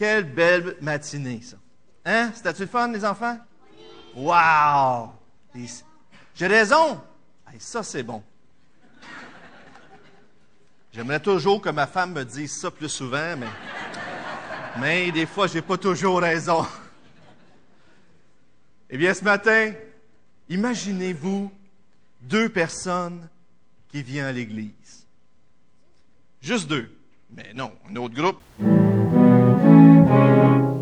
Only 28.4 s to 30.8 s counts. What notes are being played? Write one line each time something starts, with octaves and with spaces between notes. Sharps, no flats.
A2 E3 G3
B2 G3 B3
E3 A3 C#4
C3 E3 G#3 C#4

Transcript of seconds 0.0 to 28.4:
Quelle belle matinée, ça. Hein? C'était-tu le fun, les enfants? Wow! J'ai raison? ça, c'est bon. J'aimerais toujours que ma femme me dise ça plus souvent, mais, mais des fois, j'ai pas toujours raison. Eh bien, ce matin, imaginez-vous deux personnes qui viennent à l'église. Juste deux. Mais non, un autre groupe.